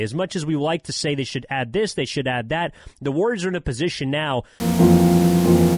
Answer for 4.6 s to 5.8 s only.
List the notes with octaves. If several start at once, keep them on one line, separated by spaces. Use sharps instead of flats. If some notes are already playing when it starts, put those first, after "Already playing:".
Already playing: F2 E3 A#3 F4
F2 E3 A#3 F4
F2 E3 A#3 F4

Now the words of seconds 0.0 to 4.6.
As much as we like to say they should add this, they should add that, the Warriors are in a position now